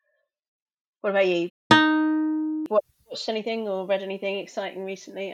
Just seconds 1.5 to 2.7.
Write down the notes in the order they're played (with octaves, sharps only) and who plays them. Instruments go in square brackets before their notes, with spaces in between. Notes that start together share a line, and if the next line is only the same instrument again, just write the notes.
[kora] D#4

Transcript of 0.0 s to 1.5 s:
What about you?